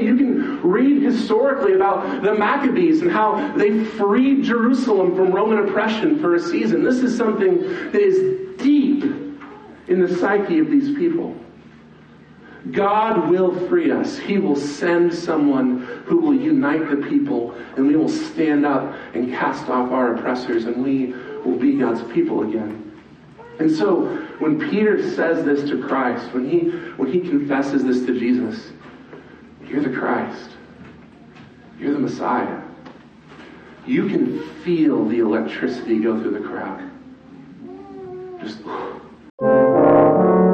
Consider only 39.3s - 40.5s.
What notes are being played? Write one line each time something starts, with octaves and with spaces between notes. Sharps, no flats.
C#2 C3 A3 C4 C5
A2 D#3 A3 C4 D4 F4
F#3 A3